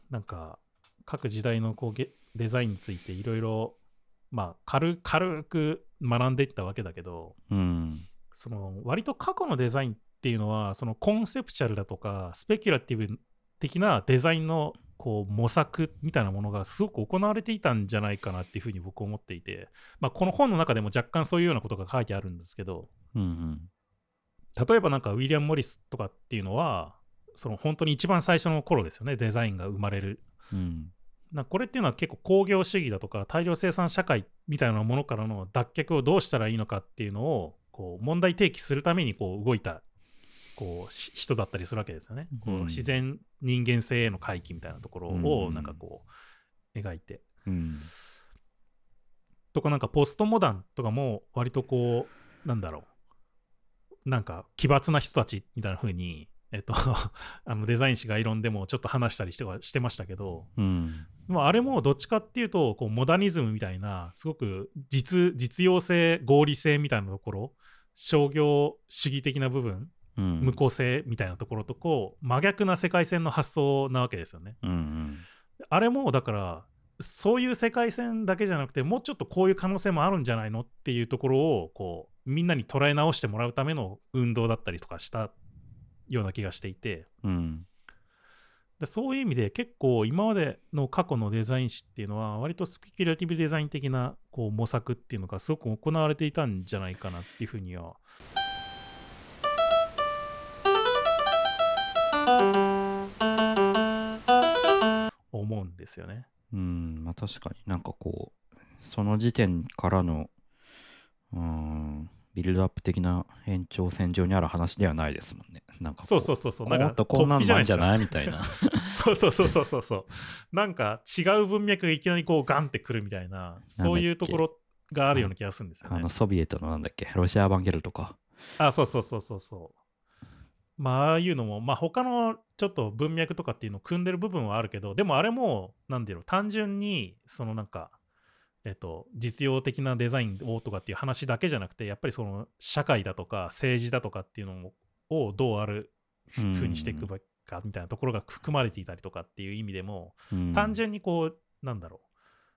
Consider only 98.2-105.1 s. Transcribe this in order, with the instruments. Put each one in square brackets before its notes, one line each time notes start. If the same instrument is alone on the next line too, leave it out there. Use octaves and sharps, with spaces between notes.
[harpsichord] G5
D5
E5
E5
D5
G4
A4
B4
D5
E5
D5
G5
E5
G5
E5
G5
E5
D4
B3
G3
G3
A3
A3
G3
A3
B3
E4
B4
E4
G4
A3